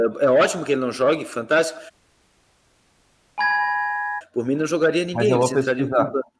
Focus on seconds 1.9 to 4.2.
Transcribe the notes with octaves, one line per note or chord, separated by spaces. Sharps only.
G#5 B5 G#6 A#6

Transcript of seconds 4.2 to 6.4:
Por mim, não jogaria ninguém. com pesquisar. o